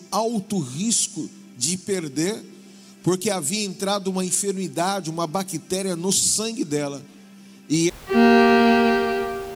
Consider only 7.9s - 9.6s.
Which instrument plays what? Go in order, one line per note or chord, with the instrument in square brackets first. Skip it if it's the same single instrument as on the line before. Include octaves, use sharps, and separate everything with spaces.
[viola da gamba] A#3 G4